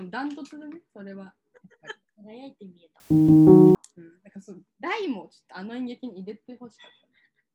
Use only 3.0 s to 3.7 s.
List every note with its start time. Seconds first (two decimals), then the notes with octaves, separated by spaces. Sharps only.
3.10 D#3
3.28 D#3
3.47 F#3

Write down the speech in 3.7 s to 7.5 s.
わ。うん、なんかそう大もちょっとあの演劇に入れてほしかっ